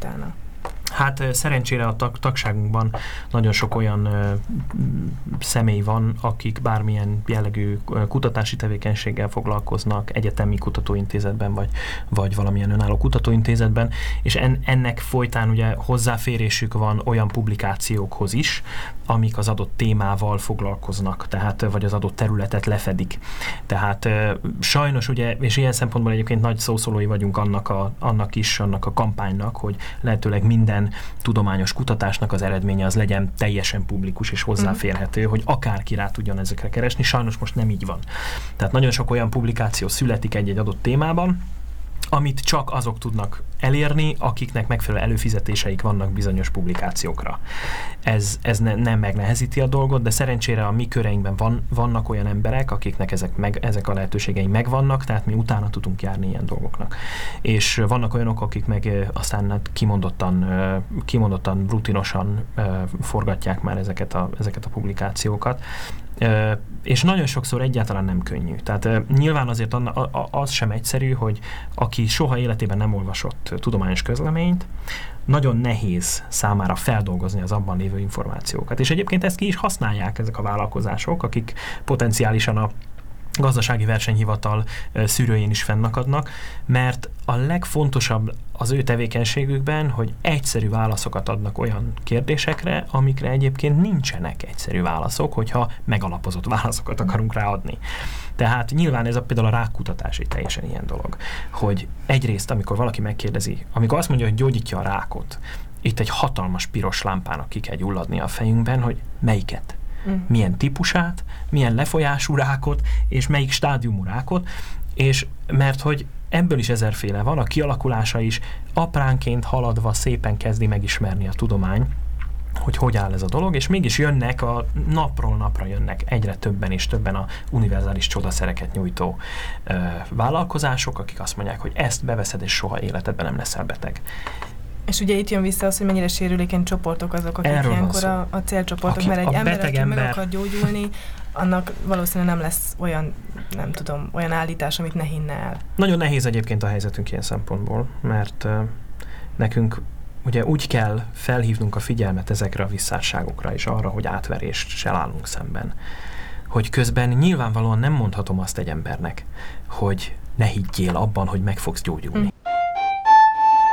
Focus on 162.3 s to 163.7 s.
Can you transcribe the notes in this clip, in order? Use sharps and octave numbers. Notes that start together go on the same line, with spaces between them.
F5
G5
A5
A5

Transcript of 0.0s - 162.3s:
当然。Hát szerencsére a tag, tagságunkban nagyon sok olyan ö, személy van, akik bármilyen jellegű kutatási tevékenységgel foglalkoznak, egyetemi kutatóintézetben, vagy, vagy valamilyen önálló kutatóintézetben, és en, ennek folytán ugye hozzáférésük van olyan publikációkhoz is, amik az adott témával foglalkoznak, tehát vagy az adott területet lefedik. Tehát ö, sajnos ugye, és ilyen szempontból egyébként nagy szószólói vagyunk annak, a, annak is, annak a kampánynak, hogy lehetőleg minden minden tudományos kutatásnak az eredménye az legyen teljesen publikus és hozzáférhető, mm. hogy akárki rá tudjon ezekre keresni. Sajnos most nem így van. Tehát nagyon sok olyan publikáció születik egy-egy adott témában, amit csak azok tudnak elérni, akiknek megfelelő előfizetéseik vannak bizonyos publikációkra. Ez, ez ne, nem megnehezíti a dolgot, de szerencsére a mi köreinkben van, vannak olyan emberek, akiknek ezek, meg, ezek a lehetőségei megvannak, tehát mi utána tudunk járni ilyen dolgoknak. És vannak olyanok, akik meg aztán hát kimondottan, kimondottan rutinosan forgatják már ezeket a, ezeket a publikációkat, és nagyon sokszor egyáltalán nem könnyű. Tehát nyilván azért az sem egyszerű, hogy aki soha életében nem olvasott tudományos közleményt, nagyon nehéz számára feldolgozni az abban lévő információkat. És egyébként ezt ki is használják ezek a vállalkozások, akik potenciálisan a gazdasági versenyhivatal szűrőjén is fennakadnak, mert a legfontosabb az ő tevékenységükben, hogy egyszerű válaszokat adnak olyan kérdésekre, amikre egyébként nincsenek egyszerű válaszok, hogyha megalapozott válaszokat akarunk ráadni. Tehát nyilván ez a, például a rákkutatás egy teljesen ilyen dolog, hogy egyrészt, amikor valaki megkérdezi, amikor azt mondja, hogy gyógyítja a rákot, itt egy hatalmas piros lámpának ki kell gyulladni a fejünkben, hogy melyiket mm. milyen típusát, milyen lefolyású rákot, és melyik stádiumú rákot, és mert hogy ebből is ezerféle van, a kialakulása is apránként haladva szépen kezdi megismerni a tudomány, hogy hogy áll ez a dolog, és mégis jönnek a napról napra jönnek egyre többen és többen a univerzális csodaszereket nyújtó ö, vállalkozások, akik azt mondják, hogy ezt beveszed, és soha életedben nem leszel beteg. És ugye itt jön vissza az, hogy mennyire sérülékeny csoportok azok, akik Erről ilyenkor a, a célcsoportok, aki, mert egy ember, aki ember... meg akar gyógyulni, annak valószínűleg nem lesz olyan, nem tudom, olyan állítás, amit ne hinne el. Nagyon nehéz egyébként a helyzetünk ilyen szempontból, mert uh, nekünk ugye úgy kell felhívnunk a figyelmet ezekre a visszásságokra és arra, hogy átverést se állunk szemben. Hogy közben nyilvánvalóan nem mondhatom azt egy embernek, hogy ne higgyél abban, hogy meg fogsz gyógyulni.